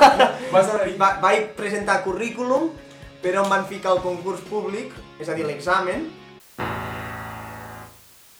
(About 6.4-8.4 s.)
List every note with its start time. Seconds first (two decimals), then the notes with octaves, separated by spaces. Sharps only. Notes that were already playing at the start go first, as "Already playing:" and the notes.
6.58 A1 E2 B2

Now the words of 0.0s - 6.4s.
Vas a dir... Va, vaig presentar currículum, però em van ficar al concurs públic, és a dir, l'examen